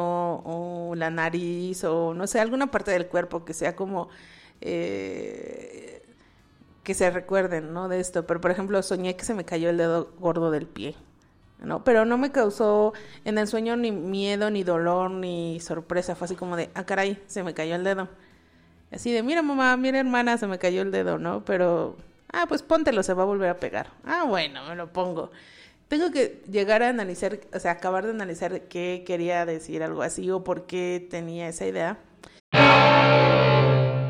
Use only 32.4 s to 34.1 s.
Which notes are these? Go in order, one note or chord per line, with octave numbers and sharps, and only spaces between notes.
C2 C3 G3 A3 C#4 D5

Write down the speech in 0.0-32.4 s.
o la nariz o no sé, alguna parte del cuerpo que sea como eh, que se recuerden, ¿no? De esto. Pero, por ejemplo, soñé que se me cayó el dedo gordo del pie. ¿no? Pero no me causó en el sueño ni miedo, ni dolor, ni sorpresa. Fue así como de, ah, caray, se me cayó el dedo. Así de, mira mamá, mira hermana, se me cayó el dedo, ¿no? Pero, ah, pues póntelo, se va a volver a pegar. Ah, bueno, me lo pongo. Tengo que llegar a analizar, o sea, acabar de analizar qué quería decir algo así o por qué tenía esa idea.